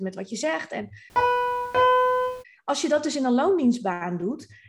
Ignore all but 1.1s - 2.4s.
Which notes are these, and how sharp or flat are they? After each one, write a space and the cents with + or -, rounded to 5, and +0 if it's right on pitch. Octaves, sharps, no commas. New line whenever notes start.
B4 -10
B4 +35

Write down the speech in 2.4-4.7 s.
als je dat dus in een loondienstbaan doet,